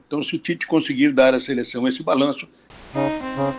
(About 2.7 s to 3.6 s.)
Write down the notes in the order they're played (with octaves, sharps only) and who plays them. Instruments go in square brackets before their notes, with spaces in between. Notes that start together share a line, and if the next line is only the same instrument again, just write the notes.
[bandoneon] C#3 [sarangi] D#4
[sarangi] C4
[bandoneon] C#3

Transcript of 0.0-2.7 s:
Então, se o Tite conseguir dar à seleção esse balanço,